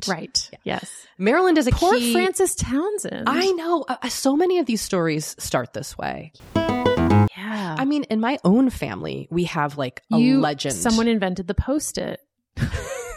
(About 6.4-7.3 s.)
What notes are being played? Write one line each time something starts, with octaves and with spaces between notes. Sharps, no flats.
E4
B3
B4
E2
G#2